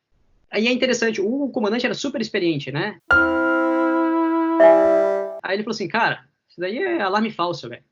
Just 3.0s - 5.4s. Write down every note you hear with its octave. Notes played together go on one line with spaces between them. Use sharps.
C4 E4 F6
G3 E5 G#5